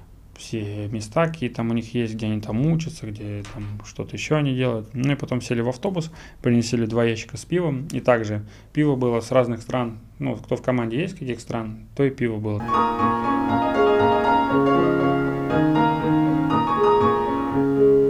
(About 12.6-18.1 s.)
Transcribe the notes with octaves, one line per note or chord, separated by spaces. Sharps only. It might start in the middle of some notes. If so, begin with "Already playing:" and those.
Already playing: A#2 G#5
C#6
A#3 A#5 D#6
A#2 G#5 C#6
C#4 G#5 C#6
A#2 F5 A#5
D#5 G#5
G#3 C#5 F5
D#5 G#5
A#2 F5 A#5
D#5 G#5
C#4 F5 A#5
C#3 C#5
C#5 F5
F3
D#5
C#3 C#5 F5
C#4
D#3 D#5 G#5
A#3 F5 A#5
D#3
C#4
A#2 A#5 D#6
G#5 C#6
G#3
A#5 D#6
A#2 G#5 C#6
C#4
C#3
G#3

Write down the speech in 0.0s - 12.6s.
все места, какие там у них есть, где они там учатся, где там что-то еще они делают. Ну и потом сели в автобус, принесли два ящика с пивом. И также пиво было с разных стран. Ну, кто в команде есть каких стран, то и пиво было.